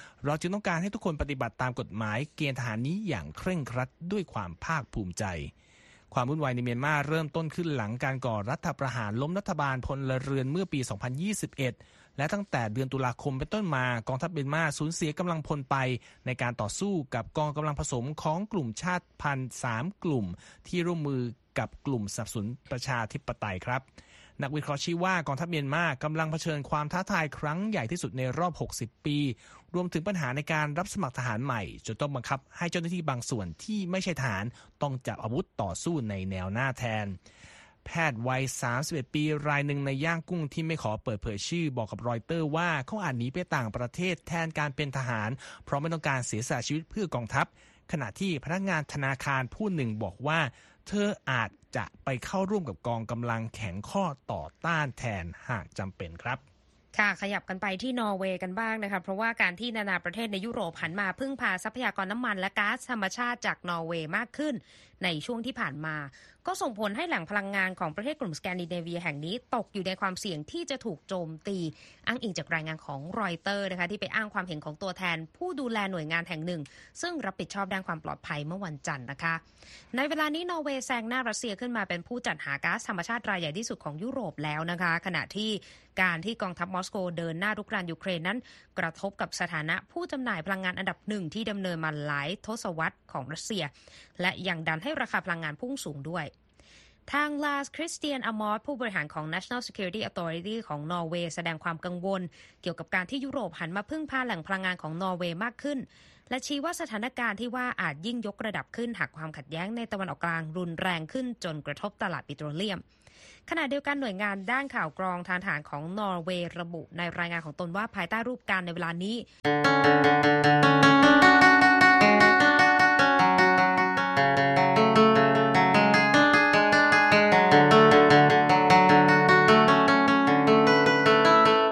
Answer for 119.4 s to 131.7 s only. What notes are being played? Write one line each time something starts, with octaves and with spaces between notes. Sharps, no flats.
D3
C#4
D3
D3
D3
D3
C#4
C#4
D4
F#4
F#4
F#4
F#4
G#3
F#4
D4
F#4
F#4
C#4
F#3
F#4
F#3
F#4
C#4
C#3
C#3
F#3
A3
A3
C#3
A3
F#3
G#3
G#4
D4
G#4
G#3
D4
G#4
G#3
F#3
D3
A3
D3
D3
D3
F#3
F#3
D3
F#4
F#4
A3
C#4
C#4
C#4
D3
A3
B4
B4
A3
E4
A3